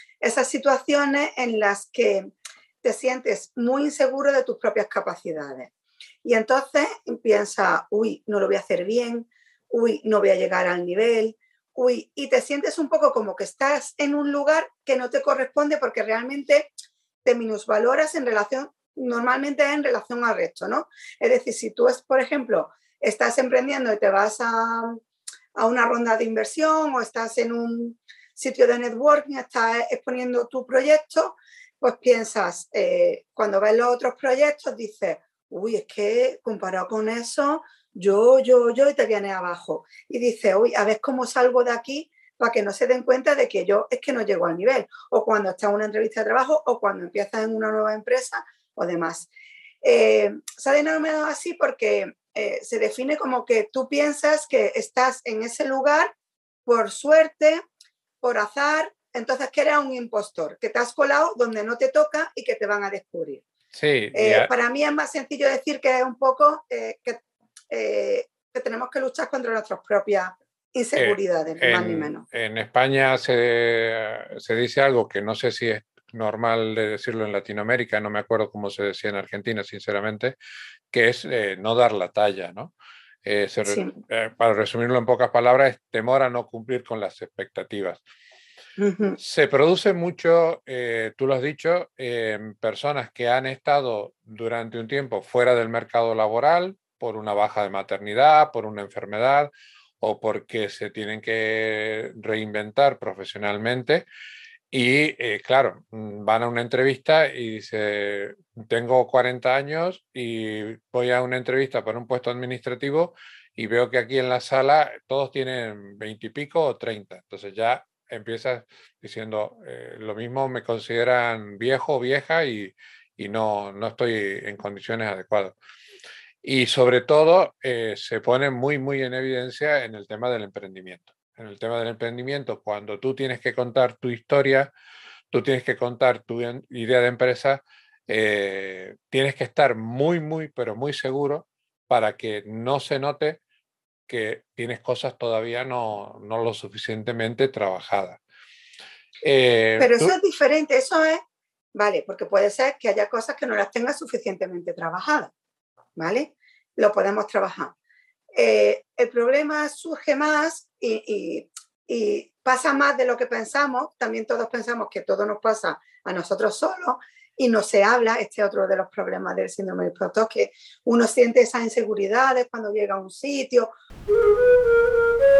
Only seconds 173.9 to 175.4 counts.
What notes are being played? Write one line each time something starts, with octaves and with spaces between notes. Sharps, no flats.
G#4
A#4
G#4
B4
A#4
B4
A#4
C#5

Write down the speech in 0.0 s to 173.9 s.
esas situaciones en las que te sientes muy inseguro de tus propias capacidades. Y entonces piensas, uy, no lo voy a hacer bien, uy, no voy a llegar al nivel, uy, y te sientes un poco como que estás en un lugar que no te corresponde porque realmente te minusvaloras en relación, normalmente en relación al resto, ¿no? Es decir, si tú, es, por ejemplo, estás emprendiendo y te vas a, a una ronda de inversión o estás en un sitio de networking, estás exponiendo tu proyecto, pues piensas, eh, cuando ves los otros proyectos, dices, uy, es que comparado con eso, yo, yo, yo, y te viene abajo. Y dices, uy, a ver cómo salgo de aquí para que no se den cuenta de que yo es que no llego al nivel. O cuando estás en una entrevista de trabajo o cuando empiezas en una nueva empresa o demás. Eh, se ha denominado así porque eh, se define como que tú piensas que estás en ese lugar por suerte, por azar, entonces que eres un impostor, que te has colado donde no te toca y que te van a descubrir. Sí. Eh, para mí es más sencillo decir que es un poco eh, que, que, tenemos que luchar contra nuestras propias inseguridades, más ni menos. En España se, se dice algo que no sé si es normal de decirlo en Latinoamérica, no me acuerdo cómo se decía en Argentina, sinceramente, que es eh, no dar la talla, ¿no? Eh, eh, para resumirlo en pocas palabras, es temor a no cumplir con las expectativas. Se produce mucho, tú lo has dicho, en personas que han estado durante un tiempo fuera del mercado laboral por una baja de maternidad, por una enfermedad o porque se tienen que reinventar profesionalmente y eh, claro, mm, van a una entrevista y dice, tengo 40 años y voy a una entrevista para un puesto administrativo y veo que aquí en la sala todos tienen 20 y pico o 30. Entonces ya empiezas diciendo, eh, lo mismo me consideran viejo o vieja y, no, no estoy en condiciones adecuadas. Y sobre todo eh, se pone muy, muy en evidencia en el tema del emprendimiento. En el tema del emprendimiento, cuando tú tienes que contar tu historia, tú tienes que contar tu idea de empresa, eh, tienes que estar muy, muy, pero muy seguro para que no se note que tienes cosas todavía no, no lo suficientemente trabajadas. Eh, pero eso es diferente, eso es, vale, porque puede ser que haya cosas que no las tengas suficientemente trabajadas. ¿vale? Lo podemos trabajar. Eh, el problema surge más y, pasa más de lo que pensamos. También todos pensamos que todo nos pasa a nosotros solos y no se habla. Este es otro de los problemas del síndrome del impostor, que uno siente esas inseguridades cuando llega a un sitio